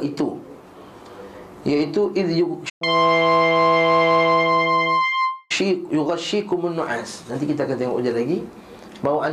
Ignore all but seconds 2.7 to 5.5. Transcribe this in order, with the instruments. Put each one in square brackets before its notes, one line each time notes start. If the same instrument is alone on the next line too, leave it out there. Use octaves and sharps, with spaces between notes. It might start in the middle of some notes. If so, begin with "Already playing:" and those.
[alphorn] E3 [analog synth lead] C6